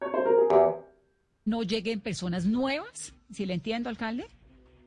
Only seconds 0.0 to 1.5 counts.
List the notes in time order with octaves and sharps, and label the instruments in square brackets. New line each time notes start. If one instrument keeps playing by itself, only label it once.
[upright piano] C#5
C5
A#4
G#4
[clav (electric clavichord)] E2 [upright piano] G4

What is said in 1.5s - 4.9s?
no lleguen personas nuevas, si le entiendo, alcalde.